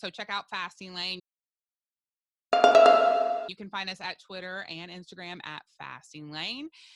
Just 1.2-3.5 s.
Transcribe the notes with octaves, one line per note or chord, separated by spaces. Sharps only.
F5
F5
E5
F5